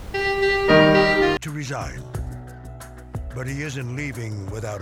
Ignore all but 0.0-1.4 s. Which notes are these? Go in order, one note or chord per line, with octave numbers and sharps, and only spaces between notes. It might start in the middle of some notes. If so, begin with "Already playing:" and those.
G4
G4
D#3 G3 D#4 A#4
G4
F4